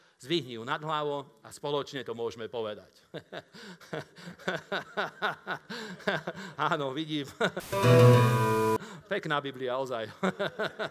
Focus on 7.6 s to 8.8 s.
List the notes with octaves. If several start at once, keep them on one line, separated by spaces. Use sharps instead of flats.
G3
B2 E3
B2
A2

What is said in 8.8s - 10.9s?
Pekná Biblia, ozaj.